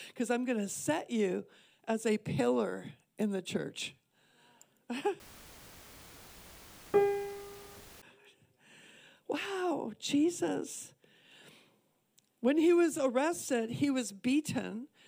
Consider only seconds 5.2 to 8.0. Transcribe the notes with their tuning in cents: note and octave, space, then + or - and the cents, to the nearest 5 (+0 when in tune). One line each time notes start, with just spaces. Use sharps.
G4 +45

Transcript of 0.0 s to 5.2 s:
Because I'm going to set you as a pillar in the church.